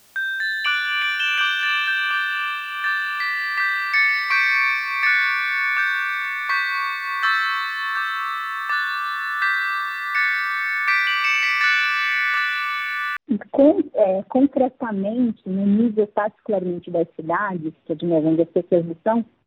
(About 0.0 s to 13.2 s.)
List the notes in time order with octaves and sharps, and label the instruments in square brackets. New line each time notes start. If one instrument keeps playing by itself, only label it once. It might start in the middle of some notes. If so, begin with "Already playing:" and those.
[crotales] G6
A6
D6 F#6 D7 F#7
D7 F#7
E7 G7
G6 D7 F#7
D6
A6
G6
D6 G6
D6 G6 A6
B6
D6 G6 B6
A6 C#7
C#6 G6 B6 D7
D6 F#6 A6 C#7
D6 G6
C#6 G6 B6
C#6 E6 G6 A6
D6 G6
D6 F#6 A6
D6 G6 B6
D6 F#6 A6 C#7
D6 G6 B6 D7
D7 F#7
C#7 E7
B6 D7
D6 F#6 A6 C#7
D6 F#6 A6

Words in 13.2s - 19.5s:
com, é, concretamente, no nível particularmente das cidades, que é de onde as pessoas estão,